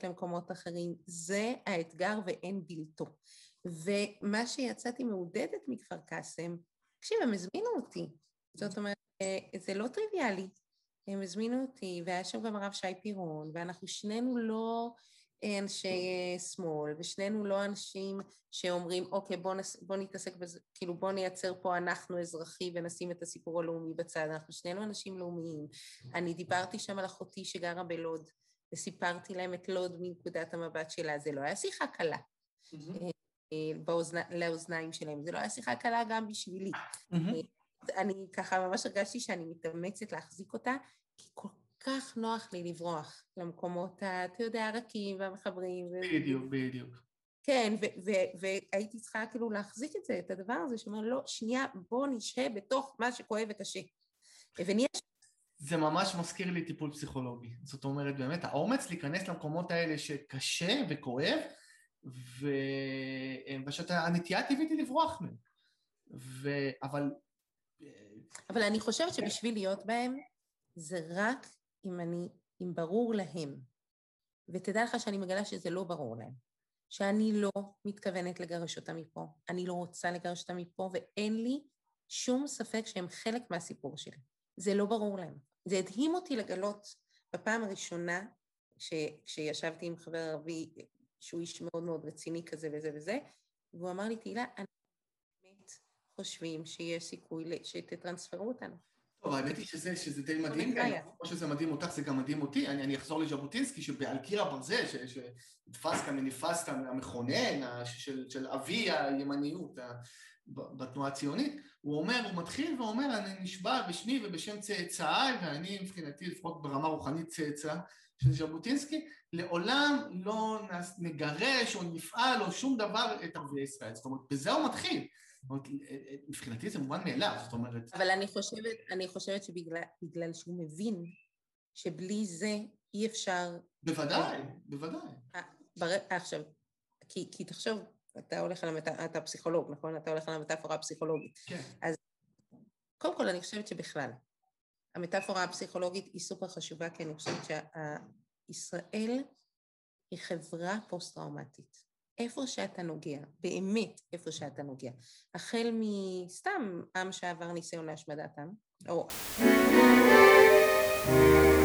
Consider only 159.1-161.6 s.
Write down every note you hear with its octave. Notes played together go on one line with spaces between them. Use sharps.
A3 B3 C#4 F#4
B3 C4 D#4 F#4 A#4 B4
G4 A4 C5 D5
D#5
D#2 C3 D#3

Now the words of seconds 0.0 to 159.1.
למקומות אחרים, זה האתגר ואין בלתו. ומה שיצאתי מעודדת מכפר קאסם, תקשיב, הם הזמינו אותי. זאת אומרת, אה, זה לא טריוויאלי. הם הזמינו אותי, והיה שם גם הרב שי פירון, ואנחנו שנינו לא, אנשי שמאל, ושנינו לא אנשים שאומרים, אוקיי, בוא, נס, בוא נתעסק בזה, כאילו בוא נייצר פה אנחנו אזרחי ונשים את הסיפור הלאומי בצד, אנחנו שנינו אנשים לאומיים. אני דיברתי שם על אחותי שגרה בלוד, וסיפרתי להם את לוד מנקודת המבט שלה, זה לא היה שיחה קלה. Mm-hmm. באוזנ... לאוזניים שלהם, זה לא היה שיחה קלה גם בשבילי. Mm-hmm. אני ככה ממש הרגשתי שאני מתאמצת להחזיק אותה, כי כל כך נוח לי לברוח למקומות, אתה יודע, הרכים והמחברים. בדיוק, ו... בדיוק. כן, והייתי צריכה כאילו להחזיק את זה, את הדבר הזה, שאומר, לא, שנייה, בוא נשהה בתוך מה שכואב וקשה. ונהיה... זה ממש מזכיר לי טיפול פסיכולוגי. זאת אומרת, באמת, האומץ להיכנס למקומות האלה שקשה וכואב, ופשוט הנטייה הטבעית היא לברוח מהם. ו... אבל... אבל אני חושבת שבשביל להיות בהם, זה רק אם אני, אם ברור להם, ותדע לך שאני מגלה שזה לא ברור להם, שאני לא מתכוונת לגרש אותם מפה, אני לא רוצה לגרש אותם מפה, ואין לי שום ספק שהם חלק מהסיפור שלי. זה לא ברור להם. זה הדהים אותי לגלות בפעם הראשונה, ש, כשישבתי עם חבר ערבי, שהוא איש מאוד מאוד רציני כזה וזה וזה, והוא אמר לי, תהילה, אנחנו באמת חושבים שיש סיכוי שתטרנספרו אותנו. טוב, האמת היא שזה, שזה די מדהים, כמו שזה מדהים אותך, זה גם מדהים אותי. אני, אני אחזור לז'בוטינסקי, שעל קיר הברזל, שנתפס כמניפסט המכונן, של, של אבי הימניות בתנועה הציונית, הוא אומר, הוא מתחיל ואומר, אני נשבע בשמי ובשם צאצאיי, ואני מבחינתי, לפחות ברמה רוחנית צאצא של ז'בוטינסקי, לעולם לא נגרש או נפעל או שום דבר את ערביי ישראל. זאת אומרת, בזה הוא מתחיל. מבחינתי זה מובן מאליו, זאת אומרת... אבל אני חושבת, אני חושבת שבגלל שהוא מבין שבלי זה אי אפשר... בוודאי, בוודאי. אה, עכשיו, כי, כי תחשוב, אתה הולך על המטאפורה, אתה פסיכולוג, נכון? אתה הולך על המטאפורה הפסיכולוגית. כן. אז קודם כל אני חושבת שבכלל, המטאפורה הפסיכולוגית היא סופר חשובה, כי אני חושבת שישראל היא חברה פוסט-טראומטית. איפה שאתה נוגע, באמת איפה שאתה נוגע. החל מסתם עם שעבר ניסיון להשמדת עם, או